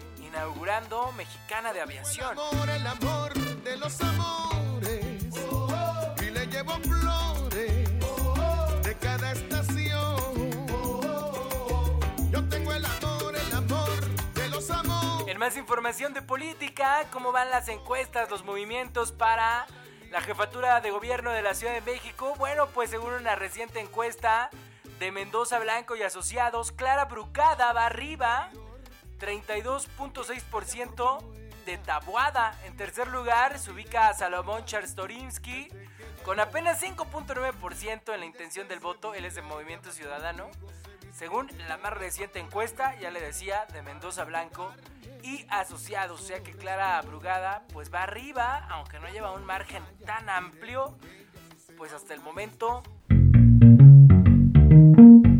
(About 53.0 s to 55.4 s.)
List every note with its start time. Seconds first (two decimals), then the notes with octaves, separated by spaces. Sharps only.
53.10 F1
53.34 A#1
53.61 A#2
53.79 C#3
54.10 F#2
54.26 F#1
54.55 D2
54.71 D#3
54.98 A#3
55.24 F#1